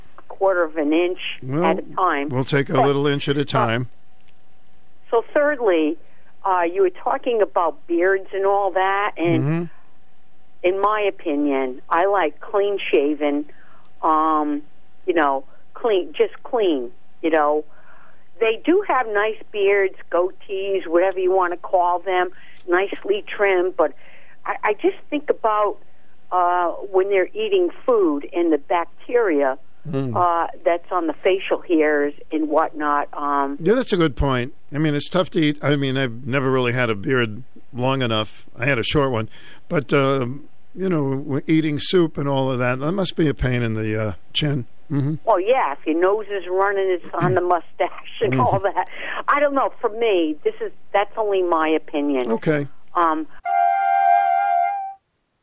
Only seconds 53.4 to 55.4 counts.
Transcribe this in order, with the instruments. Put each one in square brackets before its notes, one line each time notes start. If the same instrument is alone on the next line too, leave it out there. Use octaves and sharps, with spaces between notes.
[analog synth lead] F5 [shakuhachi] G5